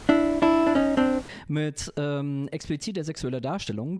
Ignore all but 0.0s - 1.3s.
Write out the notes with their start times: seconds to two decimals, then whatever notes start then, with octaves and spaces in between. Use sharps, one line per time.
0.09 D4 E4
0.42 D4 E4
0.67 D4
0.75 C#4 D#4
0.97 C4 D4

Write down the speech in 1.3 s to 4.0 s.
mit ähm, expliziter sexueller Darstellung.